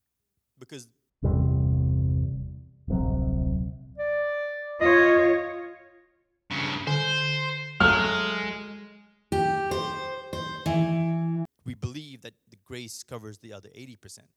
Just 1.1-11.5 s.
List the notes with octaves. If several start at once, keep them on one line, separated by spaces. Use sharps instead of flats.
G1 E2 C3 G3
D1 A#1 C3 F#3
D5
F4 C#5 D#5
G2 C#3
D3 C5
F#3 G#3 A3 F6
G4
C5
C5
E3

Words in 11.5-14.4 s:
we believe that the grace covers the other 80%.